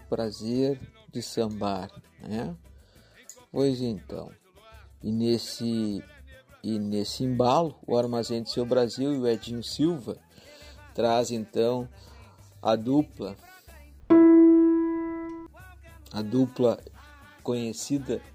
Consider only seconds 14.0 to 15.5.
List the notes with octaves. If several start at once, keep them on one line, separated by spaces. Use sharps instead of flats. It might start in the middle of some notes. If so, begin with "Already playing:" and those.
E4